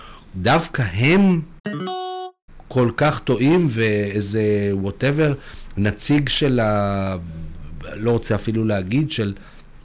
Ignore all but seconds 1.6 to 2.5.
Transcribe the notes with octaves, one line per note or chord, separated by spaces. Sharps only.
G#3
D3
F#3
F#4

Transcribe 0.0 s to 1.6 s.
דווקא הם